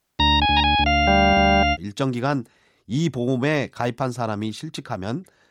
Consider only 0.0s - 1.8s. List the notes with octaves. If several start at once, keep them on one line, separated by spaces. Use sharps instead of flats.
D2 A#5
G#5
D2
A#5
G#5
D2
F5
G3
D2